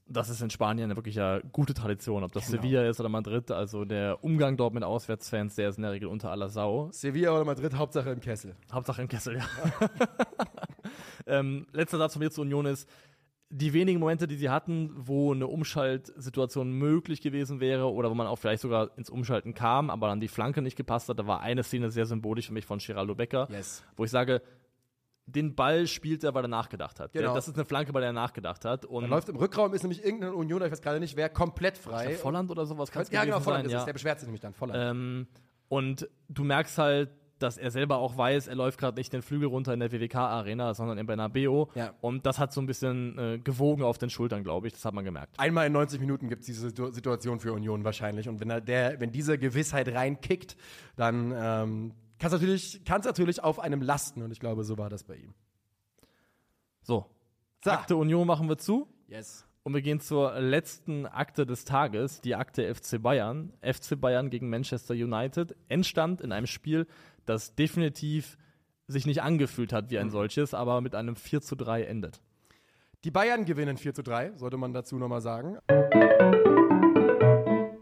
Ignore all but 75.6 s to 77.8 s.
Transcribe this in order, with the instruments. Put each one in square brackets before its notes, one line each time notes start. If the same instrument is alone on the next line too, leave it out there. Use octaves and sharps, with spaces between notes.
[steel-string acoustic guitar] D3 [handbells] C#5
[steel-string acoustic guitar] A3 E4 [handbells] E5
[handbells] D5
C#5
[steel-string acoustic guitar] F#3 [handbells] B4
[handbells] A4
[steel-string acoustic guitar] B3 [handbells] G4
[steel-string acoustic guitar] D4
[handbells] E4
[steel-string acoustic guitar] F#3 [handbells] D4
[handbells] E4
[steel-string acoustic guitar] D4 [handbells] A4
[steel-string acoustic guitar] B3
[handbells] B4
[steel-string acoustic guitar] B2 [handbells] A4
[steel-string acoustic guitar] A3 E4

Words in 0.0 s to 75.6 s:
Das ist in Spanien eine wirklich ja gute Tradition, ob das Genau. Sevilla ist oder Madrid. Also der Umgang dort mit Auswärtsfans, der ist in der Regel unter aller Sau. Sevilla oder Madrid, Hauptsache im Kessel. Hauptsache im Kessel, ja. ähm, letzter Satz von mir zur Union ist, die wenigen Momente, die sie hatten, wo eine Umschaltsituation möglich gewesen wäre oder wo man auch vielleicht sogar ins Umschalten kam, aber dann die Flanke nicht gepasst hat, da war eine Szene sehr symbolisch für mich von Geraldo Becker, Yes. wo ich sage, den Ball spielt er, weil er nachgedacht hat. Genau. Das ist eine Flanke, weil er nachgedacht hat. Und Da läuft im Rückraum, ist nämlich irgendeine Union, ich weiß gerade nicht wer, komplett frei. Volland oder sowas kann es ja, genau, Volland sein, ist ja. es. Der beschwert sich nämlich dann. Volland. Ähm, und du merkst halt, dass er selber auch weiß, er läuft gerade nicht den Flügel runter in der WWK-Arena, sondern im Bernabeu. Ja. Und das hat so ein bisschen äh, gewogen auf den Schultern, glaube ich. Das hat man gemerkt. Einmal in 90 Minuten gibt's diese Situ- Situation für Union wahrscheinlich. Und wenn er der, wenn diese Gewissheit reinkickt, dann ähm, kann es natürlich, kann's natürlich auf einem lasten. Und ich glaube, so war das bei ihm. So. So. Akte Union machen wir zu. Yes. Und wir gehen zur letzten Akte des Tages, die Akte FC Bayern. FC Bayern gegen Manchester United. Endstand in einem Spiel, das definitiv sich nicht angefühlt hat wie ein solches, aber mit einem 4 zu 3 endet. Die Bayern gewinnen 4 zu 3, sollte man dazu nochmal sagen.